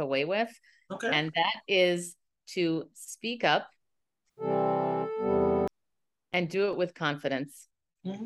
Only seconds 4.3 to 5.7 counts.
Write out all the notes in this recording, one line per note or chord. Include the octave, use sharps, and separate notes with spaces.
C3 E3 G3 C4 A4
E2 C3 G3 B3